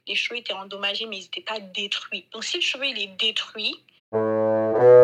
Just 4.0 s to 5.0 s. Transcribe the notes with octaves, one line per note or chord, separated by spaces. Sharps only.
A2
A2
B2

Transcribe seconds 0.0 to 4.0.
Les cheveux étaient endommagés, mais ils n'étaient pas détruits. Donc, si le cheveu, il est détruit,